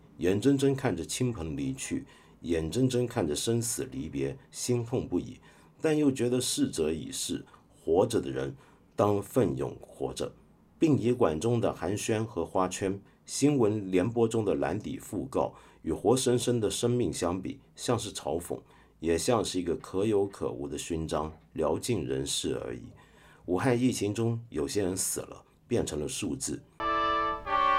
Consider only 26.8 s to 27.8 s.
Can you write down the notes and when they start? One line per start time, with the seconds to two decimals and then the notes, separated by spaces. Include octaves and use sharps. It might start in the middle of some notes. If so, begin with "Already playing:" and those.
Already playing: E4 A4 D5
27.47 D4 G4 C#5